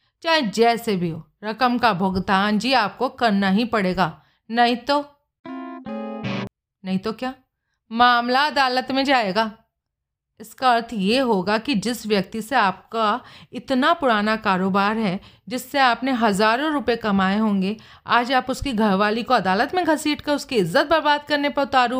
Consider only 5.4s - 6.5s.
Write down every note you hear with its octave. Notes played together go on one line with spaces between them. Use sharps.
C4 E4 F4
A3 C4 G#4 C#5
B2 D3 G3 A3 C#5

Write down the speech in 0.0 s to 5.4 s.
चाहे जैसे भी हो, रकम का भुगतान जी आपको करना ही पड़ेगा। नहीं तो